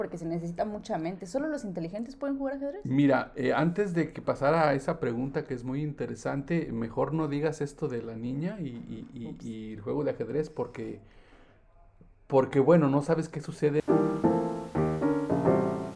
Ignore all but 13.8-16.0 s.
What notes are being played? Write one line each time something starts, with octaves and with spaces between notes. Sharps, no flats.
D#3 E3 G3 A#3 D4
E3 F3 A3 A#3 C4
D#2 G4
D3 C#4 A#4
A#1 C#3
A1 C3 G3 F#4 C5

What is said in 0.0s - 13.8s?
Porque se necesita mucha mente. ¿Solo los inteligentes pueden jugar ajedrez? Mira, eh, antes de que pasara a esa pregunta que es muy interesante, mejor no digas esto de la niña y, y el juego de ajedrez porque porque bueno, no sabes qué sucede